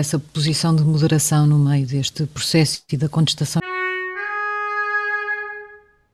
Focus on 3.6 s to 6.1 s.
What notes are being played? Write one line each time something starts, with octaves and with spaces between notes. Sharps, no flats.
F#4
G#4